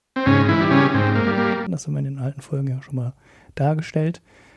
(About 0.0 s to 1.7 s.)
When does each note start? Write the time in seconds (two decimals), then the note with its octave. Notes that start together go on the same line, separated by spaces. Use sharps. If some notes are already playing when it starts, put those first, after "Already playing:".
0.16 C4
0.26 G#2 C#3 C#4
0.48 E3 E4
0.61 G3
0.71 C#3 C#4
0.94 G#2 C4
1.15 A#3
1.27 G3
1.38 A#3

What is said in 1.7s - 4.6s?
Das haben wir in den alten Folgen ja schon mal dargestellt.